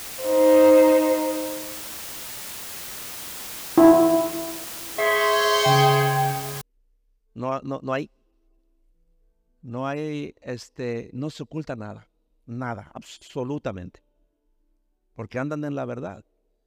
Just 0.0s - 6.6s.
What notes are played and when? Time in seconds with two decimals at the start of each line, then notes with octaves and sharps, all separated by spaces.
0.24 D#4 C5
3.78 E4
4.98 G#4 C5 C#5 E5 C6
5.65 C#3 G5